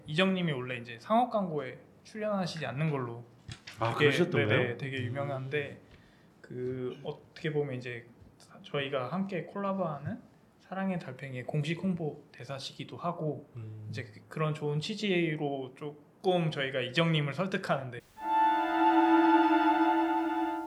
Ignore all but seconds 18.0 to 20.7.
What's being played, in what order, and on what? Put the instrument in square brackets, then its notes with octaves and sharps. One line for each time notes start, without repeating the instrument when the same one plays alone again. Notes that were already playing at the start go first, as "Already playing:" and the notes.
[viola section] D#4 E4 F5 F#5 A5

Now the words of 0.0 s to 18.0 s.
이정님이 원래 이제 상업 광고에 출연하시지 않는 걸로 아 되게, 그러셨던가요? 네네, 되게 유명한데 그 어떻게 보면 이제 저희가 함께 콜라보하는 사랑의 달팽이의 공식 홍보 대사시기도 하고 음. 이제 그- 그런 좋은 취지로 조금 저희가 이정님을 설득하는데